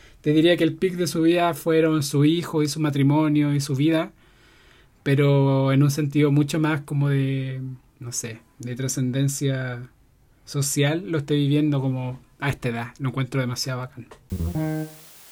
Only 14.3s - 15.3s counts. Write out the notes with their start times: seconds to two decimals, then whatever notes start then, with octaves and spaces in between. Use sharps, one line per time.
14.32 F#2
14.39 E2
14.47 F3
14.55 D#3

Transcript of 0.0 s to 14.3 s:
te diría que el pic de su vida fueron su hijo y su matrimonio y su vida, pero en un sentido mucho más como de, no sé, de trascendencia social, lo estoy viviendo como a esta edad, lo encuentro demasiado bacán.